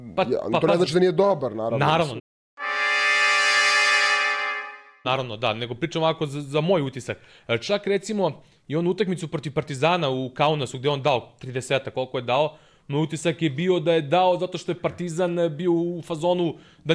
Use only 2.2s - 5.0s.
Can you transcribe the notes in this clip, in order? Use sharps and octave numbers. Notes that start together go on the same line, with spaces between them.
C4 C#4 G4 G#4 D5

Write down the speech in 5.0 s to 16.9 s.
naravno, da, nego pričam ovako za, za moj utisak. E, Čak recimo i on utakmicu protiv Partizana u Kaunasu gde on dao 30 koliko je dao, moj utisak je bio da je dao zato što je Partizan bio u fazonu da